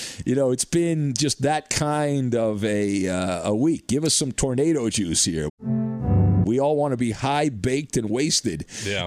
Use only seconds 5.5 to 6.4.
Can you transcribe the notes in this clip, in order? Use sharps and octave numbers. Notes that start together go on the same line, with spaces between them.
C3 A3
D2 G2 C3 F3 F#3 B3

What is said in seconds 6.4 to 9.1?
We all want to be high baked and wasted Yeah.